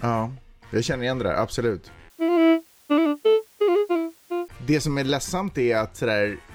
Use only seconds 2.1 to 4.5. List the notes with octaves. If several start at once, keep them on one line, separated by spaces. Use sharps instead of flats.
E4
F4
E4
D4
E4
D4
A4
G#4
F4
G#4
F4
E4
F4